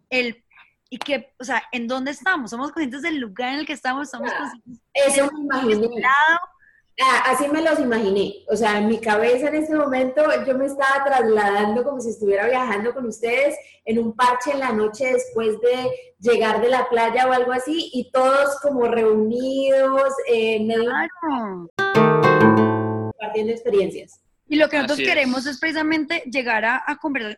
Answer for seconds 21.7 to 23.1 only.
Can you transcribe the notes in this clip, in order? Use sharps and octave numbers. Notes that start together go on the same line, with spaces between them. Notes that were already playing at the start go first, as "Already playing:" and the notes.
G4
D#3 A3 D5
G3 F#4 C5
A2
A3